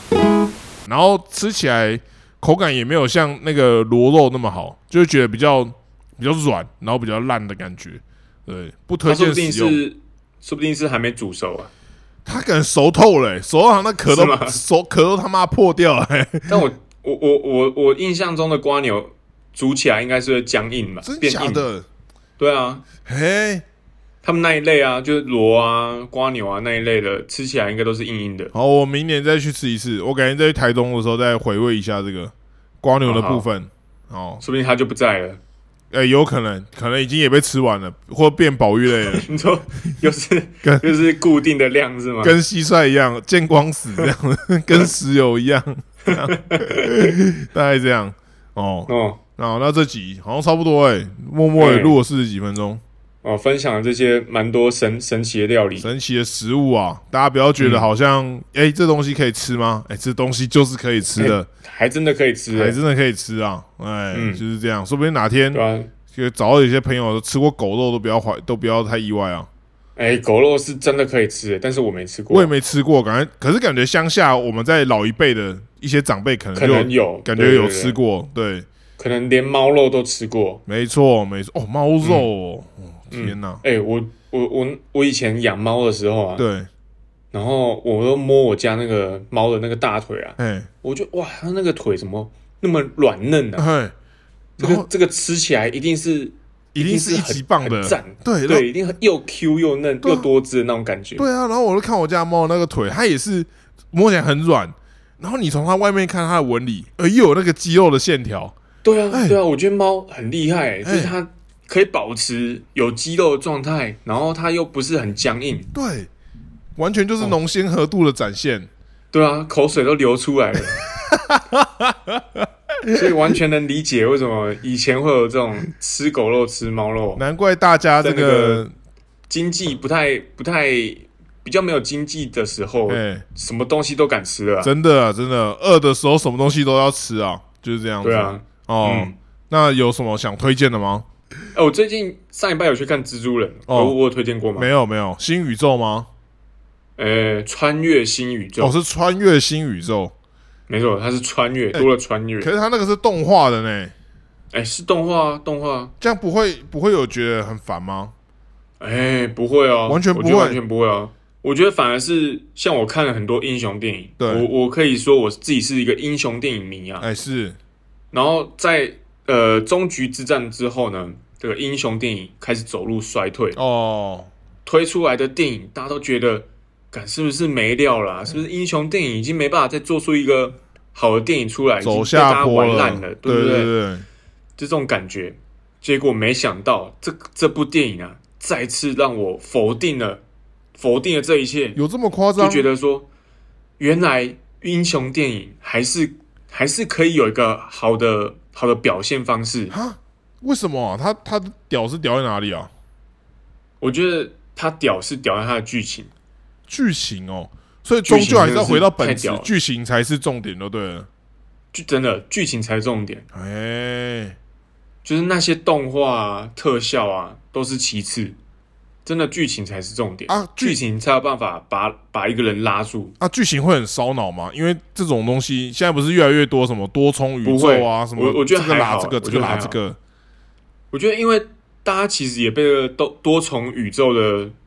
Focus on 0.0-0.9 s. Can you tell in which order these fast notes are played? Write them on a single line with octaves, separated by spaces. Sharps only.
A4 G#4 E4 G#3